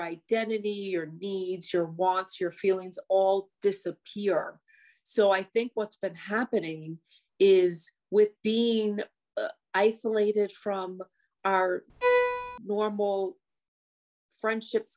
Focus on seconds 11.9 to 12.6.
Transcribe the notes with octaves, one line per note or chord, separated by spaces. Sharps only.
B4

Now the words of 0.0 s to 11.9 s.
identity, your needs, your wants, your feelings all disappear. So I think what's been happening is with being uh, isolated from our